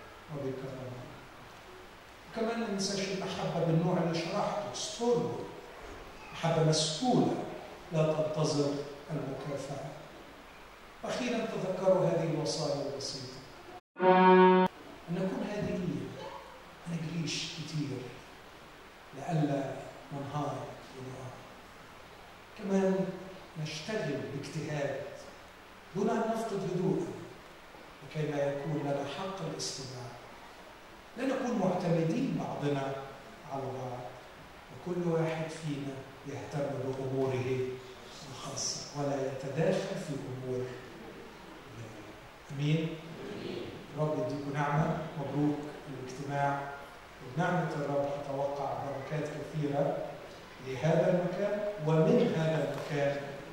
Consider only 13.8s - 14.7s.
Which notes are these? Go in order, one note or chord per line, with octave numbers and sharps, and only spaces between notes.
F#3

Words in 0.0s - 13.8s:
وبكرامة. كمان ما ننساش المحبة بالنوع اللي شرحته ستوربو. محبة مسؤولة لا تنتظر المكافأة. أخيرا تذكروا هذه الوصايا البسيطة.